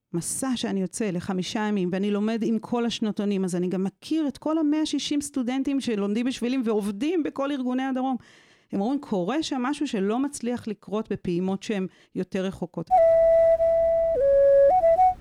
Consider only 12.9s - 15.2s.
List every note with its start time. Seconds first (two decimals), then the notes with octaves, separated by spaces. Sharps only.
12.91 F#5
12.98 E5
13.59 E5
14.16 B4
14.21 C#5
14.70 F#5
14.82 E5
14.97 F#5